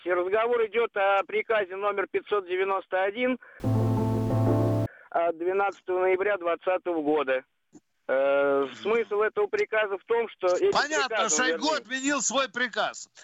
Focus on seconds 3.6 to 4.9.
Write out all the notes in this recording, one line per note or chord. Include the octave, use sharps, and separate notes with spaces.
A2 C4
A3
F3 C4
A2 A3
F3 A3
A2 C4
F3 A3 D4
F3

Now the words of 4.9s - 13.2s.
от 12 ноября 2020 года. Э, смысл этого приказа в том, что... Понятно, приказом, Шойгу вернее, отменил свой приказ.